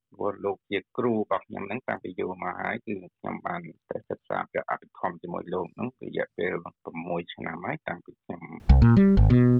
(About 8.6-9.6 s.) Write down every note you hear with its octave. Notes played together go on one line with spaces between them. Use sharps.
C2
A#2
G3
G#1
B2